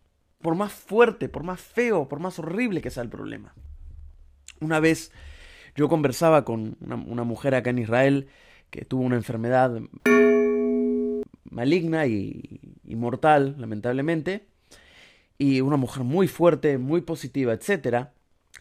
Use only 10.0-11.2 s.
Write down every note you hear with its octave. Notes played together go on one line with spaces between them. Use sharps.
B3 G#4 C#7 D7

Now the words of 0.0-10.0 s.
Por más fuerte, por más feo, por más horrible que sea el problema. Una vez yo conversaba con una, mujer acá en Israel que tuvo una enfermedad